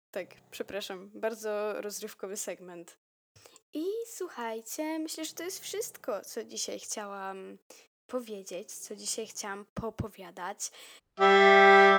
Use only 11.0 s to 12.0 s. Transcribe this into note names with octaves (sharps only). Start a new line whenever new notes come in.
G3 G4 E5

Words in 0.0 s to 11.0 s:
tak, przepraszam, bardzo rozrywkowy segment. I słuchajcie, myślę, że to jest wszystko, co dzisiaj chciałam powiedzieć, co dzisiaj chciałam popowiadać,